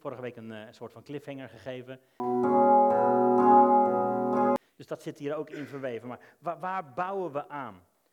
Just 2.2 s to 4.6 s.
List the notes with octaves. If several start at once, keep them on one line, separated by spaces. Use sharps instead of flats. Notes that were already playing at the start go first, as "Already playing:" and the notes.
Already playing: B2
G#3 C#4 G#4
B2
G#3 C#4 G#4
B2
G#3 C#4 G#4